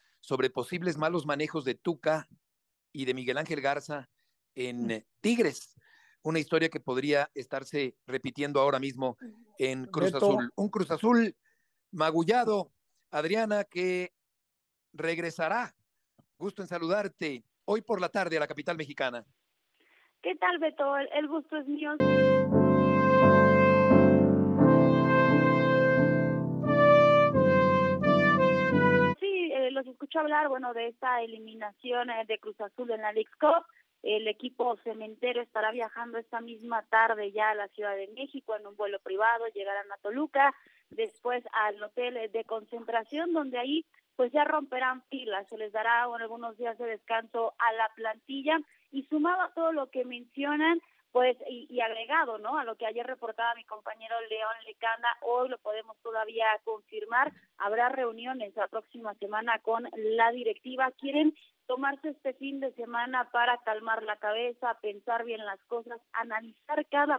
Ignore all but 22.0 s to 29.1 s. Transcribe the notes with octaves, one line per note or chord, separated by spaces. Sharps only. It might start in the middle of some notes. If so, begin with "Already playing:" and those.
Already playing: G2 D3 F#3 A3 C4 C5
G2 D3 F#3 A3 C4 C5
G2 D3 F#3 A3 C4
G2 D3 F#3 A3 C4
C3 E3 A3 D4 C5
C3 E3 A3 D4
C3 E3 A3 D4
C3 E3 A3 D4 D5
F#2 D3 G3 B3 E4 C5
F#2 D3 G3 B3 E4 D5
C5
F#2 D3 G3 B3 E4 B4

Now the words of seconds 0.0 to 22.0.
sobre posibles malos manejos de Tuca y de Miguel Ángel Garza en Tigres. Una historia que podría estarse repitiendo ahora mismo en Cruz Azul. Un Cruz Azul magullado, Adriana, que regresará. Gusto en saludarte hoy por la tarde a la capital mexicana. ¿Qué tal, Beto? El, gusto es mío.